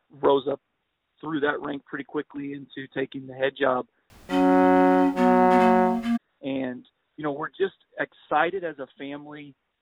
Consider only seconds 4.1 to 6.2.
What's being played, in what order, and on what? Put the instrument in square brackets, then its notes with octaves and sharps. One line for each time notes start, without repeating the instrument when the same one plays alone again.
[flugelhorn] F#3 [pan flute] C#4
[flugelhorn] F#3 [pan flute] B3
[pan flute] B3
A#3
A#3